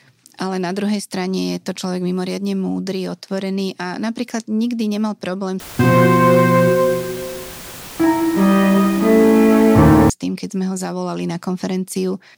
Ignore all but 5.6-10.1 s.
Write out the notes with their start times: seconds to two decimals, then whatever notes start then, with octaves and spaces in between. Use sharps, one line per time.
5.79 B2 F3 F#4 C5
8.00 E4 A#5
8.36 G3 D#5
8.97 A3 C#4
9.75 D#2 A#2